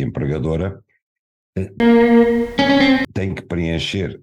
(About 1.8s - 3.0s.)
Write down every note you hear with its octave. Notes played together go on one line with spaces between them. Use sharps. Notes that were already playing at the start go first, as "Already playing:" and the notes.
Already playing: A#3
C#4
C#4
C4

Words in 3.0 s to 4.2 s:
tem que preencher